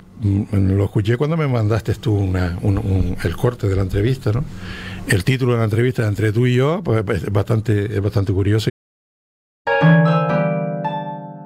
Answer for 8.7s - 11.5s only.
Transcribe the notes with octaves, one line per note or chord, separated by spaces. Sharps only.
A#4 C#5 G#5 A#5 G#6
D3 E3 D4 C#6 G#6
C5 F5 G#5 E6
G3 B3 G4
A5